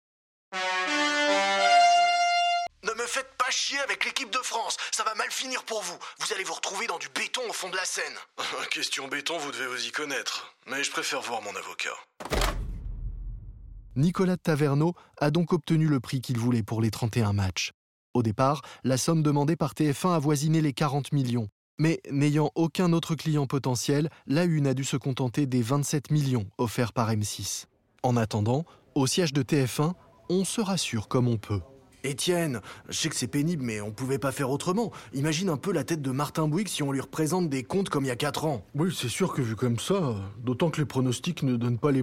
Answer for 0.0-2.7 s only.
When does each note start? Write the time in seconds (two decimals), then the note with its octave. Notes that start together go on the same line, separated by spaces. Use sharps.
0.52 F#3
0.86 D4
1.28 G3
1.58 F5
2.06 F5